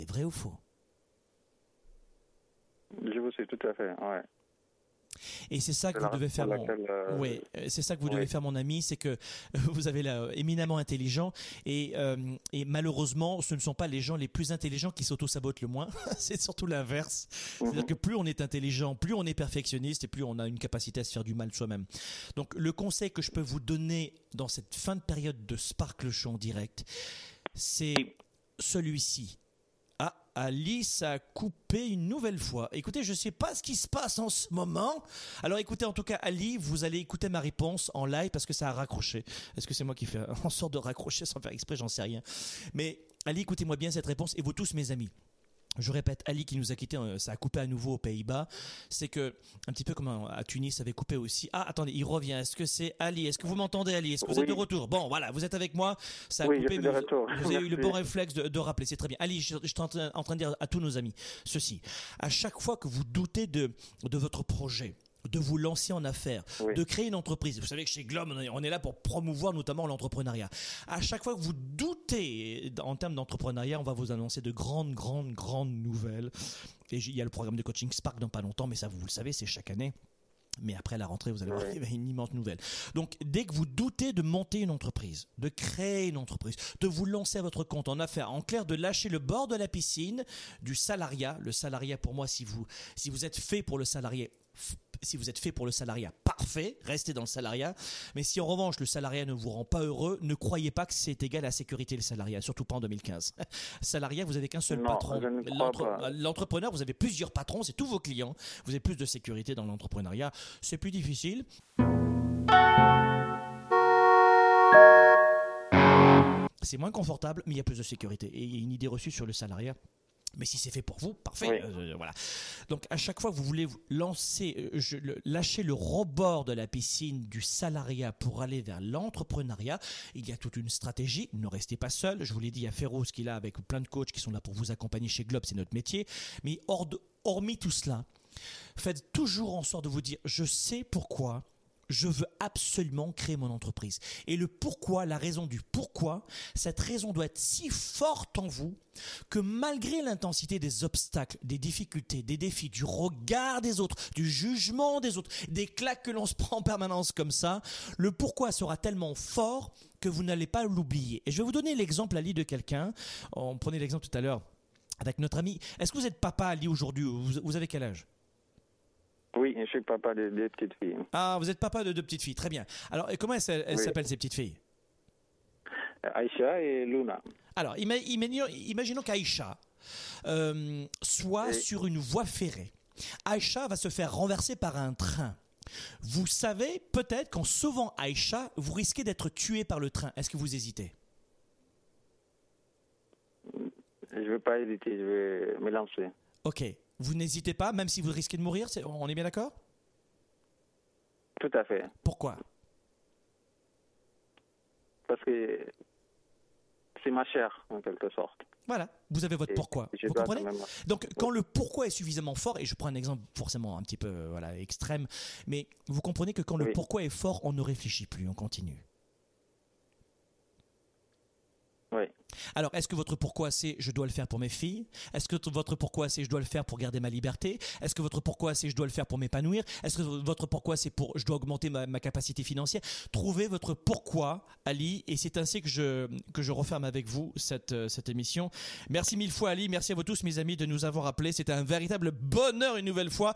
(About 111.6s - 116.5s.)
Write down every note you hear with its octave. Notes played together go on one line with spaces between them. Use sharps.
E2 A#2 B3
F#4 A4
C3 A3
F#4 A#4
D#5 G#6
F#2 C#3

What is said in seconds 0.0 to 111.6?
Vrai ou faux? Je vous sais tout à fait, ouais. Et c'est ça que vous devez faire, mon... euh, oui, c'est ça que vous oui. devez faire, mon ami, c'est que vous avez là éminemment intelligent et, euh, et malheureusement, ce ne sont pas les gens les plus intelligents qui s'auto-sabotent le moins. c'est surtout l'inverse. C'est-à-dire que plus on est intelligent, plus on est perfectionniste et plus on a une capacité à se faire du mal soi-même. Donc, le conseil que je peux vous donner dans cette fin de période de Sparkle Show en direct, c'est celui-ci. Alice a coupé une nouvelle fois. Écoutez, je sais pas ce qui se passe en ce moment. Alors écoutez, en tout cas, Ali, vous allez écouter ma réponse en live parce que ça a raccroché. Est-ce que c'est moi qui fais en sorte de raccrocher sans faire exprès? J'en sais rien. Mais Ali, écoutez-moi bien cette réponse et vous tous, mes amis je répète, Ali qui nous a quitté, euh, ça a coupé à nouveau aux Pays-Bas. C'est que, un petit peu comme à Tunis, ça avait coupé aussi. Ah, attendez, il revient. Est-ce que c'est Ali? Est-ce que vous m'entendez, Ali? Est-ce que vous Oui. êtes de retour? Bon, voilà, vous êtes avec moi. Ça a Oui, je coupé, suis mais de vous- retour. vous, avez eu le bon réflexe de, de rappeler. C'est très bien. Ali, je, je suis en train, en train de dire à tous nos amis ceci. À chaque fois que vous doutez de, de votre projet, de vous lancer en affaires, Oui. de créer une entreprise. Vous savez que chez Globe, on est- là pour promouvoir notamment l'entrepreneuriat. À chaque fois que vous doutez en termes d'entrepreneuriat, on va vous annoncer de grandes, grandes, grandes nouvelles. Et il y a le programme de coaching Spark dans pas longtemps, mais ça, vous le savez, c'est chaque année. Mais après la rentrée, vous allez voir, une immense nouvelle. Donc, dès que vous doutez de monter une entreprise, de créer une entreprise, de vous lancer à votre compte en affaires, en clair, de lâcher le bord de la piscine du salariat. Le salariat, pour moi, si vous, si vous êtes fait pour le salarié, si vous êtes fait pour le salariat, parfait, restez dans le salariat. Mais si en revanche le salariat ne vous rend pas heureux, ne croyez pas que c'est égal à la sécurité le salariat, surtout pas en 2015. salariat, vous avez qu'un seul Non, patron. pas. L'entrepreneur, vous avez plusieurs patrons, c'est tous vos clients. Vous avez plus de sécurité dans l'entrepreneuriat. C'est plus difficile,